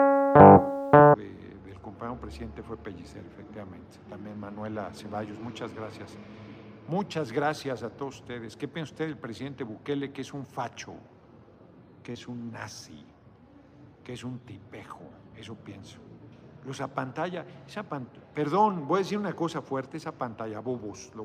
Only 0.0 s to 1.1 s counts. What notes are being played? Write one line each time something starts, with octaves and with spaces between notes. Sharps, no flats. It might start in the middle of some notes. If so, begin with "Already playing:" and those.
Already playing: C#4
G2 D3
D3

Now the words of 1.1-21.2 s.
de, del compañero presidente fue Pellicer, efectivamente. También Manuela Ceballos, muchas gracias. Muchas gracias a todos ustedes. ¿Qué piensa usted del presidente Bukele, que es un facho, que es un nazi, que es un tipejo? Eso pienso. Los esa pant perdón, voy a decir una cosa fuerte, esa pantalla bobos, lo